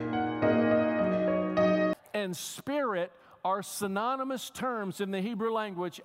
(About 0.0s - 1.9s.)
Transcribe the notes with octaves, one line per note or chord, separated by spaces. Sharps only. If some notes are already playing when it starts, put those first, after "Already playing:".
Already playing: A#2 A#3 D#4
F#5
A#2 A#3 D#4 D#5
D#5
F#3 D#4 D#5
C#5
F#3 D#4 D#5